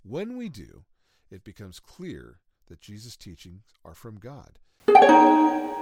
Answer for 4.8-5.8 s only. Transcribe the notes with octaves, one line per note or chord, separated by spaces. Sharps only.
G#4
G5
C#5
D#4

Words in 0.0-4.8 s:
When we do, it becomes clear that Jesus' teachings are from God